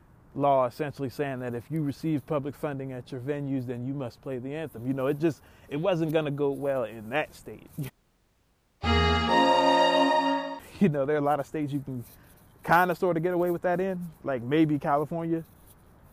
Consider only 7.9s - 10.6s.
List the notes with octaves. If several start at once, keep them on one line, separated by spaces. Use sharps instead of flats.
E2 A#3 G#4
F3 C#4 D#5 A#5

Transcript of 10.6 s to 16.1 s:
you know, there are a lot of states you can kind of sort of get away with that in, like maybe California.